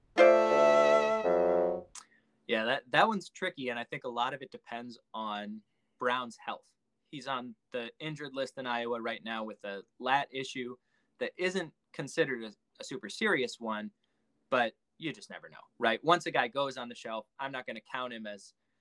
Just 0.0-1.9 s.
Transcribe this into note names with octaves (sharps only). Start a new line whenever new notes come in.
A3 F4 C5 D5 E5
D2
F2 F#3